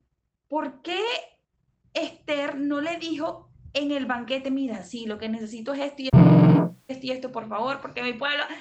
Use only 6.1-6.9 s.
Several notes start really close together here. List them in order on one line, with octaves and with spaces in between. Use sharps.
C3 F3 D#3 D4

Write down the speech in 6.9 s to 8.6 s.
esto y esto, por favor, porque mi pueblo,